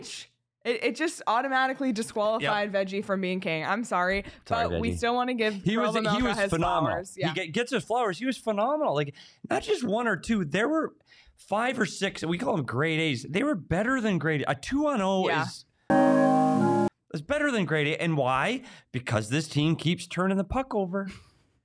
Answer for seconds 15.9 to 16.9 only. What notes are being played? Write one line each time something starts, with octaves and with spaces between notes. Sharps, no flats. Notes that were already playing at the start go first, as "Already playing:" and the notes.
Already playing: D#3 G#3 C4 D#4 C#5
A#2 G#3 C#4